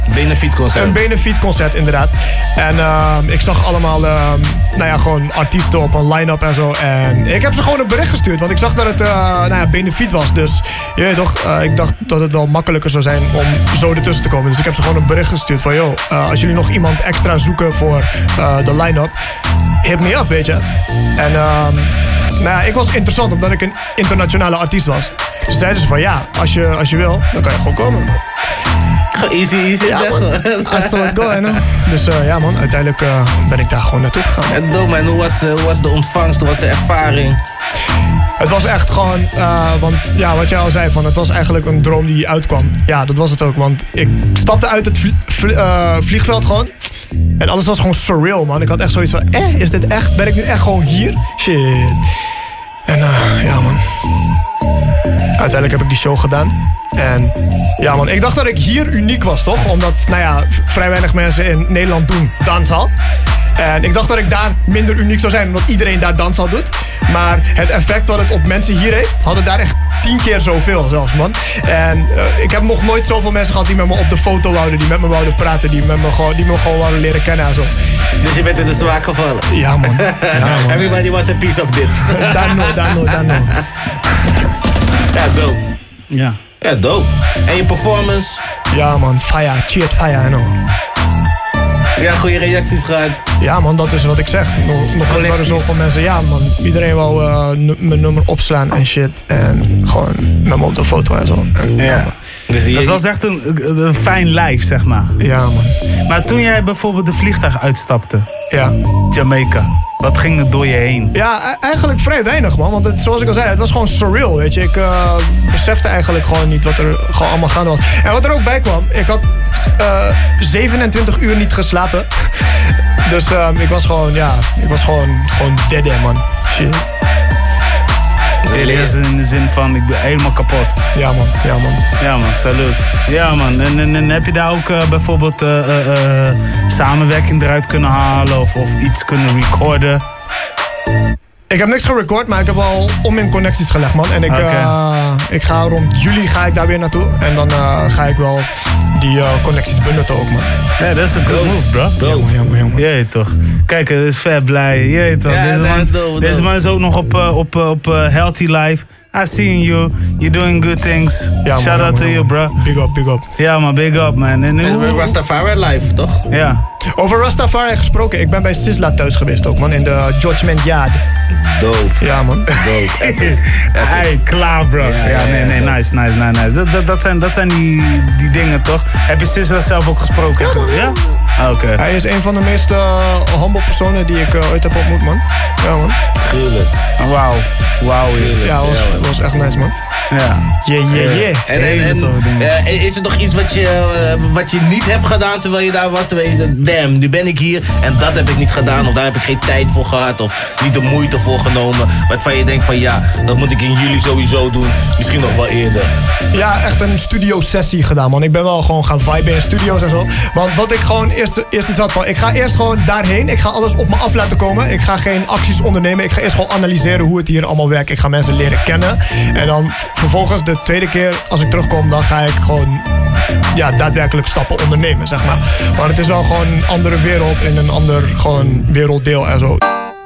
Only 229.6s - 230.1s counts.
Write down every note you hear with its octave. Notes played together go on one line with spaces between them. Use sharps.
G3 A#3 D4 G4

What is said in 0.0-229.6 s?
Benefietconcert. Een benefietconcert, inderdaad. En ehm, ik zag allemaal, ehm, nou ja, gewoon artiesten op een line-up en zo. En ik heb ze gewoon een bericht gestuurd. Want ik zag dat het, eh, nou ja, benefiet was. Dus, je weet toch, eh, ik dacht dat het wel makkelijker zou zijn om zo ertussen te komen. Dus ik heb ze gewoon een bericht gestuurd van, joh, eh, als jullie nog iemand extra zoeken voor eh, de line-up, hit me up, weet je. En, ehm, nou ja, ik was interessant omdat ik een internationale artiest was. Dus zeiden ze van, ja, als je, als je wil, dan kan je gewoon komen. Easy, easy. Ja, hè? man. I it go, know. Dus eh, ja man, uiteindelijk eh, ben ik daar gewoon naartoe gegaan. En Dome, en hoe was, eh, hoe was de ontvangst? Hoe was de ervaring? Het was echt gewoon, want ja, wat jij al zei, van, het was eigenlijk een droom die uitkwam. Ja, dat was het ook, want ik stapte uit het vlie- vlie- vliegveld gewoon. En alles was gewoon surreal, man. Ik had echt zoiets van, eh, is dit echt? Ben ik nu echt gewoon hier? Shit. En eh, ja, man. Uiteindelijk heb ik die show gedaan. En ja, man, ik dacht dat ik hier uniek was, toch? Omdat, nou ja, vrij weinig mensen in Nederland doen dansal. En ik dacht dat ik daar minder uniek zou zijn, omdat iedereen daar dansal doet. Maar het effect wat het op mensen hier heeft, hadden daar echt tien keer zoveel zelfs, man. En eh, ik heb nog nooit zoveel mensen gehad die met me op de foto wouden, die met me wouden praten, die, met me gewoon, die me gewoon wouden leren kennen en zo. Dus je bent in de zwaak gevallen? Ja, man. Ja, man. Everybody wants a piece of dit. Daar no, daar no, daar no. Ja, dope. Ja. Ja, dope. En je performance? Ja, man. Fire. Cheert fire, I know. Ja, goede reacties gehad. Ja, man, dat is wat ik zeg. Nog, nog waren zoveel mensen. Ja, man. Iedereen wou eh, nu- mijn nummer opslaan en shit. En gewoon met me op de foto en zo. En, ja. man. Dus Dat was echt een, een fijn lijf, zeg maar. Ja, man. Maar toen jij bijvoorbeeld de vliegtuig uitstapte, Ja. Jamaica, wat ging er door je heen? Ja, e- eigenlijk vrij weinig, man. Want het, zoals ik al zei, het was gewoon surreal, weet je. Ik eh, besefte eigenlijk gewoon niet wat er gewoon allemaal gaande was. En wat er ook bij kwam, ik had eh 27 uur niet geslapen. Dus ehm, ik was gewoon, ja, ik was gewoon, gewoon dead, hè, man. Shit. Alias in de zin van, ik ben helemaal kapot. Ja man, ja man. Ja man, salut. Ja man, en, en, en heb je daar ook eh, bijvoorbeeld eh, eh, samenwerking eruit kunnen halen of, of iets kunnen recorden? Ik heb niks gerecord, maar ik heb al om in connecties gelegd, man. En ik, eh, ik ga rond juli ga ik daar weer naartoe. En dan eh, ga ik wel die eh, connecties benutten ook, man. Ja, dat is een good move, bro. Jammer, jammer, jammer. Jee, toch. Kijk, het is vet blij. Jee, toch. Ja, deze, nee, man, dope, deze dope. man is ook nog op, eh, op, op eh, Healthy Life. I seen you. You're doing good things. Ja, Shout out man, to you, bro. Big up, big up. Ja, man, big up, man. En, Rastafari live, toch? Ja. Over Rastafari gesproken, ik ben bij Sisla thuis geweest ook, man. In de Judgment Yard. Dope. Ja, man. Dope. Hey, klaar, bro. Ja, ja, nee, ja, nee, dope. nice, nice, nice, nice. Dat, dat, dat zijn, dat zijn die, die dingen, toch? Heb je Sisra zelf ook gesproken? Ja? Ah, Oké. Hij is een van de meest eh, humble personen die ik eh, ooit heb ontmoet, man. Ja, man. Tuurlijk. Wauw. Wauw. Ja, was, was echt nice, man. Ja. Yeah, yeah, yeah. En, en, en is er nog iets wat je, eh, wat je niet hebt gedaan terwijl je daar was? Terwijl je dacht, damn, nu ben ik hier en dat heb ik niet gedaan. Of daar heb ik geen tijd voor gehad. Of niet de moeite voor genomen. Waarvan je denkt van ja, dat moet ik in juli sowieso doen. Misschien nog wel eerder. Ja, echt een studio sessie gedaan, man. Ik ben wel gewoon gaan viben in studio's en zo. Want wat ik gewoon eerst, eerst iets had van... Ik ga eerst gewoon daarheen. Ik ga alles op me af laten komen. Ik ga geen acties ondernemen. Ik ga eerst gewoon analyseren hoe het hier allemaal werkt. Ik ga mensen leren kennen. En dan vervolgens de tweede keer, als ik terugkom... dan ga ik gewoon ja, daadwerkelijk stappen ondernemen, zeg maar. Maar het is wel gewoon een andere wereld in een ander gewoon werelddeel en zo.